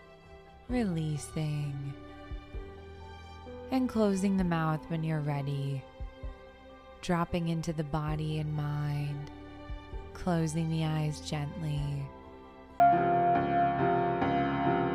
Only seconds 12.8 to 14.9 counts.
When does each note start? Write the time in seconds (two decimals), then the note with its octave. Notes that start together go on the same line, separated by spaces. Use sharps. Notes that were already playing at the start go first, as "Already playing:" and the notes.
Already playing: C#2 F5
12.92 C3 F3
13.35 C#2
13.79 C3 F3
14.22 C#2
14.65 C3 F3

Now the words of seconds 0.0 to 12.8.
Releasing. And closing the mouth when you're ready. Dropping into the body and mind. Closing the eyes gently